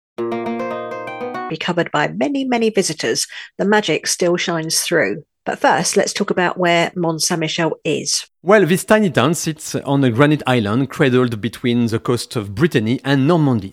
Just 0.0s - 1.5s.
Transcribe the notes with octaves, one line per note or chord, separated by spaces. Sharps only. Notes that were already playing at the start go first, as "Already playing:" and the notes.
A#2
A#3
A#3
C5
D#4
C5
G5
B3
F#4